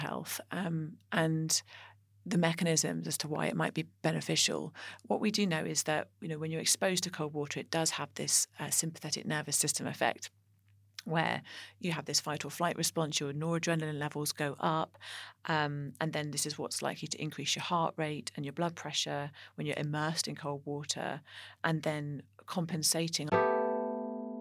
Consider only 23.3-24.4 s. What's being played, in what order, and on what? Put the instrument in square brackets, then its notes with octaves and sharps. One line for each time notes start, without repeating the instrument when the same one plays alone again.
[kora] A3 B3 G4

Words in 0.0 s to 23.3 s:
health um, and the mechanisms as to why it might be beneficial. What we do know is that you know when you're exposed to cold water, it does have this uh, sympathetic nervous system effect where you have this fight or flight response, your noradrenaline levels go up. Um, and then this is what's likely to increase your heart rate and your blood pressure when you're immersed in cold water. And then compensating